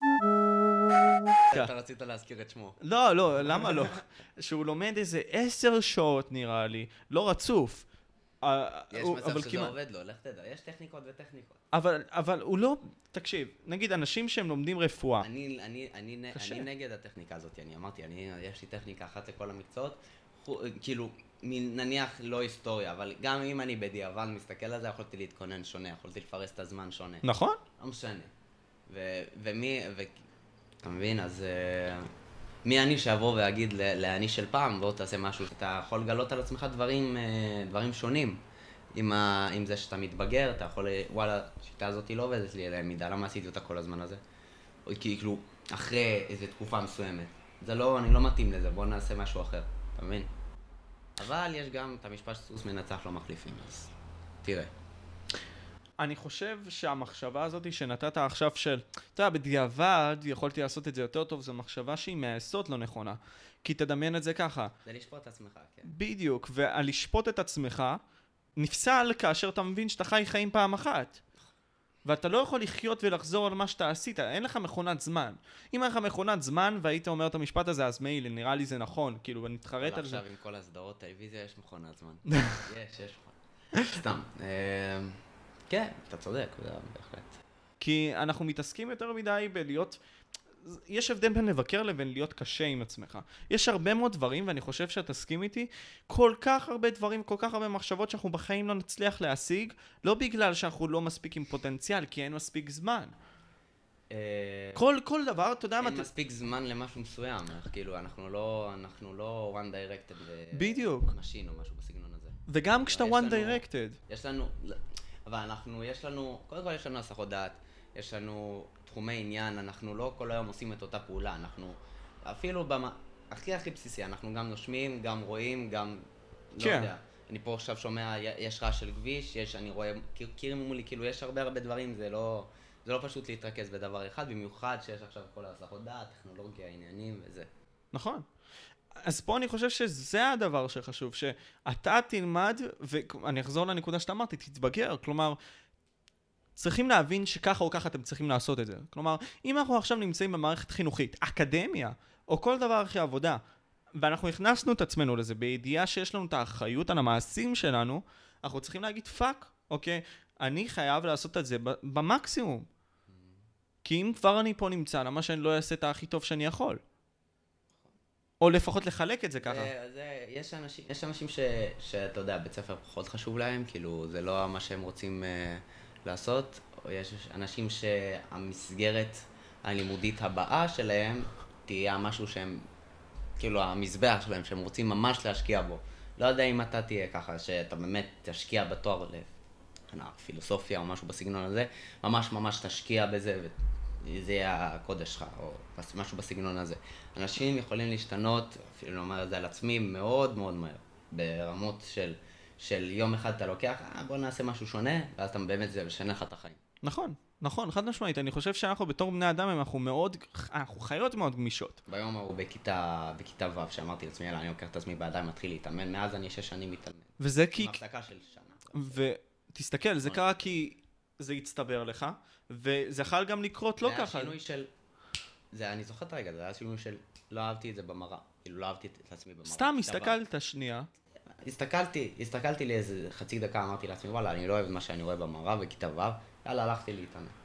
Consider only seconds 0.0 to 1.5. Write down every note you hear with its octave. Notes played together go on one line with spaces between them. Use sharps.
C#4 A5
G#3 E5
F#5
G#5